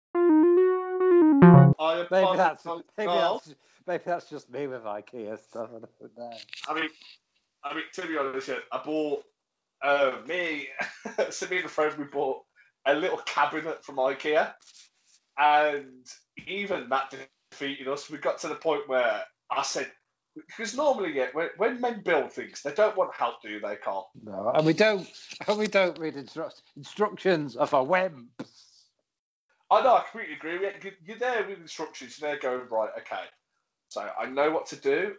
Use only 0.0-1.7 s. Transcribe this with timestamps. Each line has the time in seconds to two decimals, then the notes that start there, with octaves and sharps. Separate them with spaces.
0.15 F4
0.29 D#4
0.43 F4
0.57 F#4
1.00 F#4
1.11 F4
1.22 D#4
1.32 C#4
1.42 F3 F#4
1.54 C#3
1.57 F#4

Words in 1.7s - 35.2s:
I Maybe that's apologise. maybe that's maybe that's just me with IKEA stuff. I don't know. I mean, I mean, to be honest, yeah, I bought uh, me, so me and a friend, we bought a little cabinet from IKEA, and even that defeated us. We got to the point where I said, because normally, yeah, when, when men build things, they don't want help, do they, Carl? No, and we don't and we don't read instru- instructions of a wimps. I know, I completely agree. with you. You're there with instructions. You're there going right. Okay, so I know what to do.